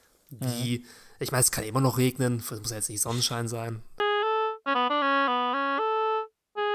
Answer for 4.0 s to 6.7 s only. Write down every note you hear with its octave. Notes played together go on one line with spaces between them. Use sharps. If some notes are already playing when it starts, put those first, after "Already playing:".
Already playing: G#4
A4
C#4
B3
D4
C#4
B3
C#4
A4
G#4